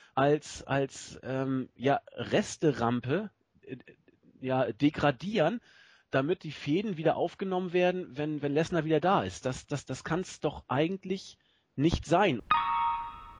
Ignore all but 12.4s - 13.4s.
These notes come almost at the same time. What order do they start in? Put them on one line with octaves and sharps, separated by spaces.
D#6 A#5 C#6 E6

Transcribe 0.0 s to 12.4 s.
als als ähm, ja Resterampe äh, ja degradieren damit die Fäden wieder aufgenommen werden, wenn, wenn Lesnar wieder da ist. Das, das, das kann es doch eigentlich nicht sein.